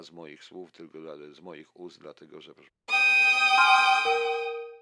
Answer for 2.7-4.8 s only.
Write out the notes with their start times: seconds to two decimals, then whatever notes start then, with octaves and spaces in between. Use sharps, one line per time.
2.89 G5 D#6
3.57 G#5 C6 F6
4.05 A#4